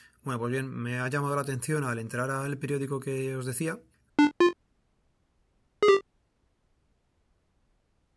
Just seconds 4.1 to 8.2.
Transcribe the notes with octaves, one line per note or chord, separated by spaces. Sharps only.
D4
F4
G#4
G4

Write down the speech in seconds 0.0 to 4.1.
Bueno, pues bien, me ha llamado la atención al entrar al periódico que os decía,